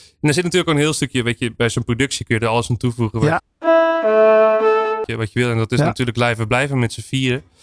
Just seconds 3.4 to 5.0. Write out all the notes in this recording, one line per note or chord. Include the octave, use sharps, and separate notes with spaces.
E4
A3
A4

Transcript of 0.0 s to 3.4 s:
En er zit natuurlijk ook een heel stukje, weet je, bij zo'n productie kun je er alles aan toevoegen wat, Ja.